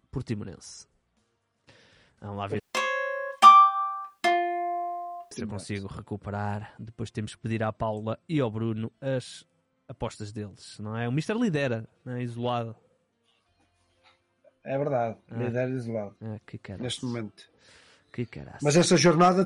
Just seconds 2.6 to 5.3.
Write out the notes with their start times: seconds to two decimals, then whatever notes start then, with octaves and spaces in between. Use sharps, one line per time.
2.75 C5 C#5
3.42 G5 D6 D#6
4.24 F4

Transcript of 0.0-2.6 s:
Portimonense. Vamos lá ver